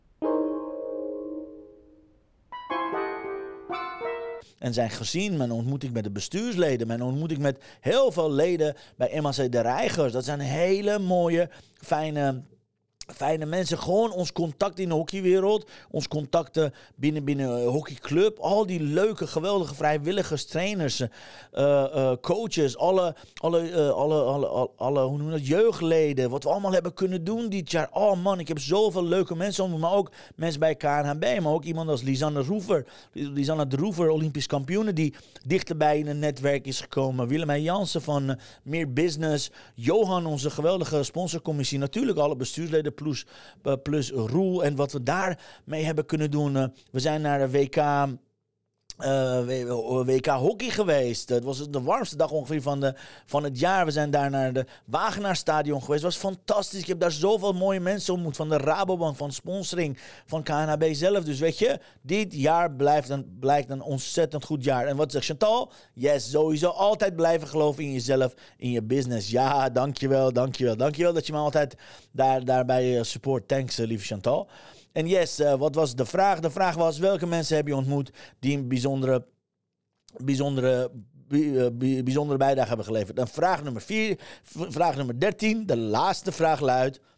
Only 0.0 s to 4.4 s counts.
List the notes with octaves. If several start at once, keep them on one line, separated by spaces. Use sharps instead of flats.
D#4 E4 G#4 A#4 C5 C#5
B5
E4 F4 C5 G#5 C6 C#6
G4 A4 D#5 F#5
G4
F4 F#5 D6 E6
A#4 E5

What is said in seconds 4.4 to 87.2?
en zijn gezin. Mijn ontmoeting met de bestuursleden. Mijn ontmoeting met heel veel leden bij MAC de Reigers. Dat zijn hele mooie, fijne fijne mensen. Gewoon ons contact in de hockeywereld. Ons contacten binnen, binnen hockeyclub. Al die leuke, geweldige vrijwilligers, trainers, uh, uh, coaches. Alle, alle, alle, alle, alle, hoe noem dat, jeugdleden. Wat we allemaal hebben kunnen doen dit jaar. Oh man, ik heb zoveel leuke mensen. Maar ook mensen bij KNHB. Maar ook iemand als Lisanne Roever. Lisanne de Roever, Olympisch kampioen. Die dichterbij in een netwerk is gekomen. Willemijn Jansen van Meer Business. Johan, onze geweldige sponsorcommissie. Natuurlijk alle bestuursleden plus, uh, plus Roel. En wat we daarmee hebben kunnen doen. Uh, we zijn naar de WK uh, WK hockey geweest. Het was de warmste dag ongeveer van, de, van het jaar. We zijn daar naar de Wagenaarstadion geweest. Het was fantastisch. Ik heb daar zoveel mooie mensen ontmoet. Van de Rabobank, van sponsoring, van KNHB zelf. Dus weet je, dit jaar blijft een, blijkt een ontzettend goed jaar. En wat zegt Chantal? Yes, sowieso altijd blijven geloven in jezelf, in je business. Ja, dankjewel, dankjewel. Dankjewel dat je me altijd daar, daarbij eh, support. Thanks, uh, lieve Chantal. En yes, uh, wat was de vraag? De vraag was: welke mensen heb je ontmoet die een bijzondere, bijzondere, uh, bijzondere bijdrage hebben geleverd? En vraag nummer 4, vraag nummer 13, de laatste vraag luidt: